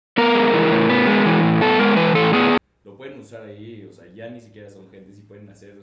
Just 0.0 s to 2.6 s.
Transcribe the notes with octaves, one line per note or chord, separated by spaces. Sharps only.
B3 A#4
G#3
E3
A2
B3
G#3
E3
A2
B3 A4
G#3 A#4
E3 B4
A2 A4
B3 G#4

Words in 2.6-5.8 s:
Lo pueden usar ahí, o sea, ya ni siquiera son gentes y pueden hacer, o